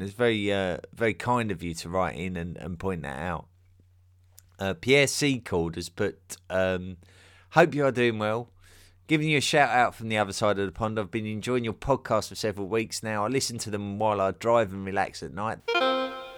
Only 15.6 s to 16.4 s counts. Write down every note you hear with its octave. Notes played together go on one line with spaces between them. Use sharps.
A#4
F4
C4